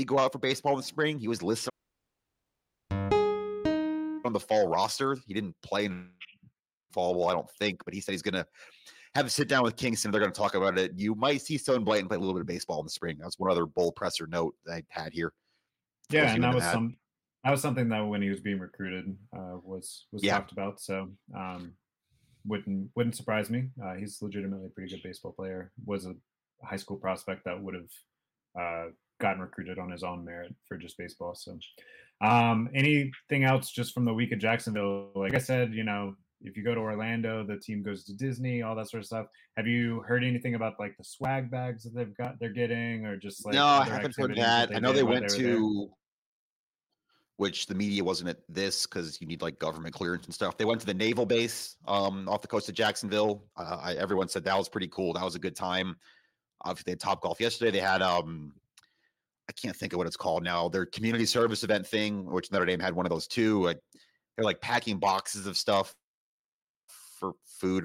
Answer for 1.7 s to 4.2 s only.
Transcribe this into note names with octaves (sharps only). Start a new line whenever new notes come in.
G2
G#4
D#4